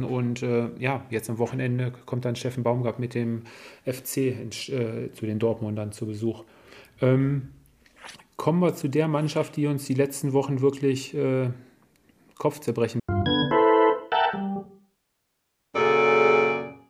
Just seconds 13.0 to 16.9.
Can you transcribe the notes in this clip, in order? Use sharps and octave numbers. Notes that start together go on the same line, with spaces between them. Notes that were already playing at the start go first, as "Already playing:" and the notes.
G2 F4
D3 B3 G#6
E4 A4 B4 C5
A#4 E5 F#5 G5 A5
G3
F#2 A#2 C#3 G#4 A4 D5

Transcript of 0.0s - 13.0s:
und äh, ja, jetzt am Wochenende kommt dann Steffen Baumgart mit dem FC in, äh, zu den Dortmundern zu Besuch. Ähm, kommen wir zu der Mannschaft, die uns die letzten Wochen wirklich äh, Kopfzerbrechen